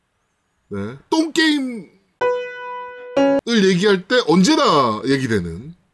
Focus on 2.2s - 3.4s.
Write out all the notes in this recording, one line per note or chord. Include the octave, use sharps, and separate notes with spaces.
B4
C#4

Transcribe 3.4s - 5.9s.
얘기할 때 언제나 얘기되는